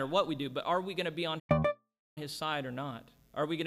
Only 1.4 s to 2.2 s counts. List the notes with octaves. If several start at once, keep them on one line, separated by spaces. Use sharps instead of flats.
D#2 D5
D5